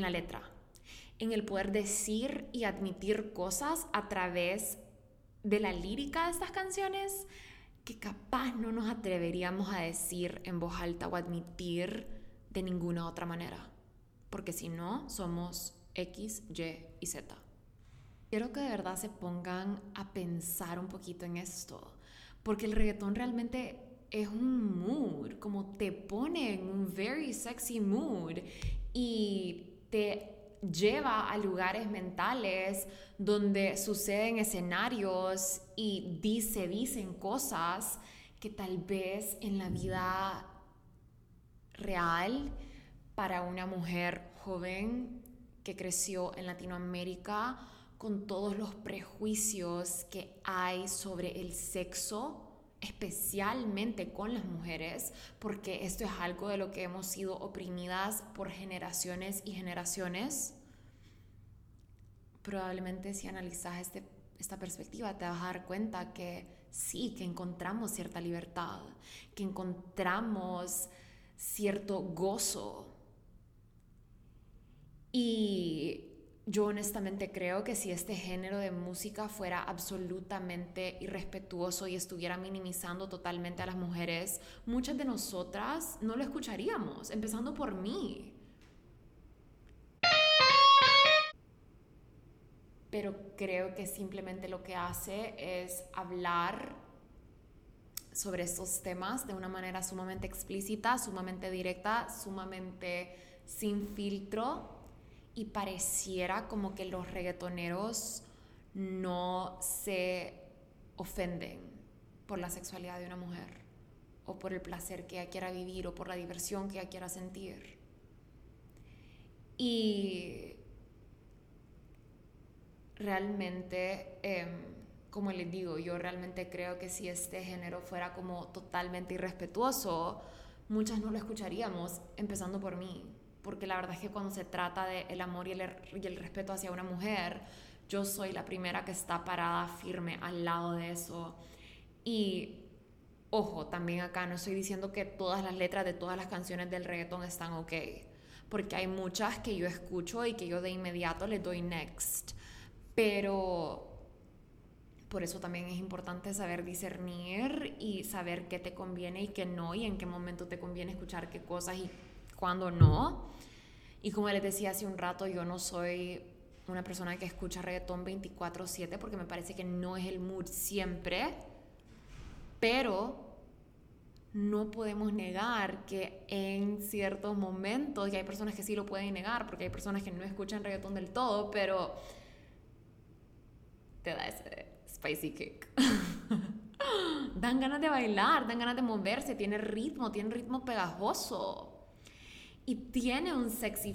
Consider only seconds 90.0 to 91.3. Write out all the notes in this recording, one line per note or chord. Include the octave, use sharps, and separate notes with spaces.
F5
D#5
C5
C#5
C5
C#5
D#5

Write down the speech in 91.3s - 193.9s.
Pero creo que simplemente lo que hace es hablar sobre estos temas de una manera sumamente explícita, sumamente directa, sumamente sin filtro y pareciera como que los reggaetoneros no se ofenden por la sexualidad de una mujer o por el placer que ella quiera vivir o por la diversión que ella quiera sentir. Y realmente, em, como les digo, yo realmente creo que si este género fuera como totalmente irrespetuoso, muchas no lo escucharíamos, empezando por mí porque la verdad es que cuando se trata del amor y el, y el respeto hacia una mujer, yo soy la primera que está parada firme al lado de eso. Y ojo, también acá no estoy diciendo que todas las letras de todas las canciones del reggaetón están ok, porque hay muchas que yo escucho y que yo de inmediato le doy next. Pero por eso también es importante saber discernir y saber qué te conviene y qué no, y en qué momento te conviene escuchar qué cosas y cuándo no. Y como les decía hace un rato, yo no soy una persona que escucha reggaetón 24/7 porque me parece que no es el mood siempre, pero no podemos negar que en ciertos momentos, y hay personas que sí lo pueden negar porque hay personas que no escuchan reggaetón del todo, pero te da ese spicy kick. dan ganas de bailar, dan ganas de moverse, tiene ritmo, tiene ritmo pegajoso y tiene un sexy